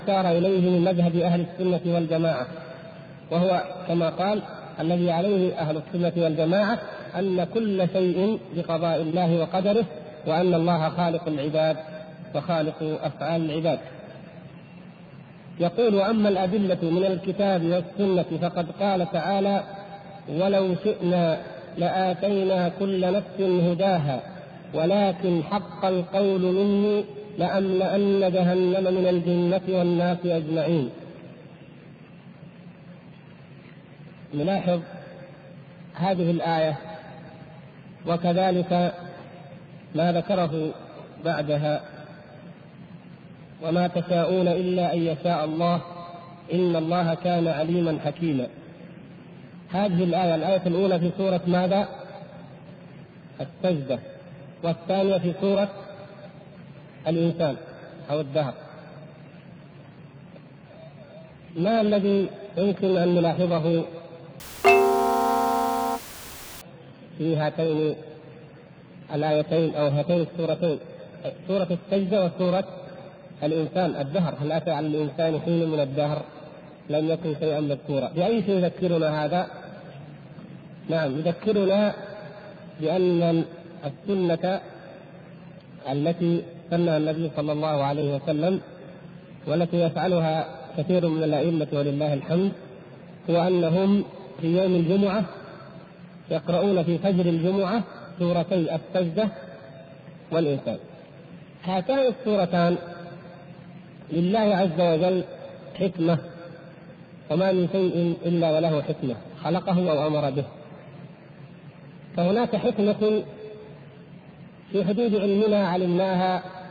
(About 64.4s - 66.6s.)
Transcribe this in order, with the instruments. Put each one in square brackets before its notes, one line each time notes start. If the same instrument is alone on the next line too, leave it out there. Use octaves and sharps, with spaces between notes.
[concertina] A#3 C4 [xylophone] G4 F5 E7